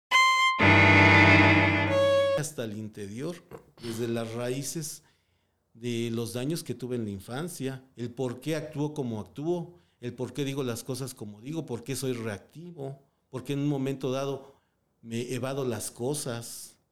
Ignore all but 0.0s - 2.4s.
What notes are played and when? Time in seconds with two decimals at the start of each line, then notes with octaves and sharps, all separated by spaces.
0.11 C6
0.59 G2 D#3 E3 A3 D4
1.89 C#5